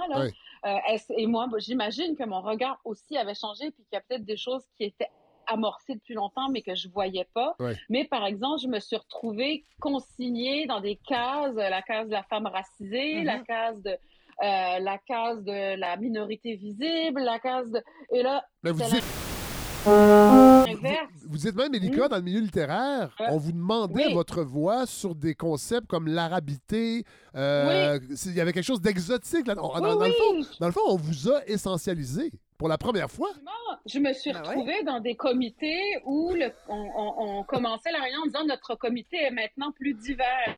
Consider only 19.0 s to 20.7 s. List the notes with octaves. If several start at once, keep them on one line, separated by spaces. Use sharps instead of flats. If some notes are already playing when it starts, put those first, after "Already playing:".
G#3
C4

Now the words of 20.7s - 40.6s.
l'inverse. vous, vous dites même, Mélika, Mm. dans le milieu littéraire, on vous demandait Oui. votre voix sur des concepts comme l'arabité. euh, c'est- Il y avait quelque chose d'exotique. là. Dans, Oui, dans- oui. dans le fond, on vous a essentialisé pour la première fois? Je me suis Ben retrouvée dans des comités où le- on, on- on commençait la réunion en disant notre comité est maintenant plus divers.